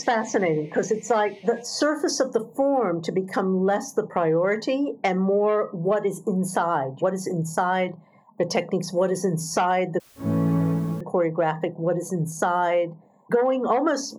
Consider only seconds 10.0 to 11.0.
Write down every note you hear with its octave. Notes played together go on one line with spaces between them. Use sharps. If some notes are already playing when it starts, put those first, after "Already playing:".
G#2 E3 A3 C#4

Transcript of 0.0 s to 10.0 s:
fascinating because it's like the surface of the form to become less the priority and more what is inside. What is inside the techniques, what is inside the